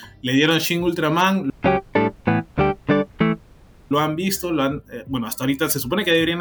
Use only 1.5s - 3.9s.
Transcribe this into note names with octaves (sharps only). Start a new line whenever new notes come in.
C#2 C#3 F#3 C#4 G4
A2 G3 D4 A4
A2 E3 B3
D2 D3 G3 D4 G4
D3 G3 D4 A4 D5
E3 A3 E4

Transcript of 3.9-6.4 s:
lo han visto, lo han, eh, bueno, hasta ahorita se supone que deberían